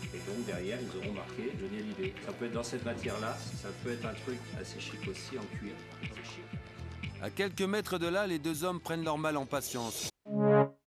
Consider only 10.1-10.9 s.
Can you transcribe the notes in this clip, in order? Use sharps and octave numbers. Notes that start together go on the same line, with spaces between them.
C#3 G#3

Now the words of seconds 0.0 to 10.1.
Et donc derrière, nous aurons marqué Johnny Hallyday. Ça peut être dans cette matière-là, ça peut être un truc assez chic aussi, en cuir. C'est chic. À quelques mètres de là, les deux hommes prennent leur mal en patience.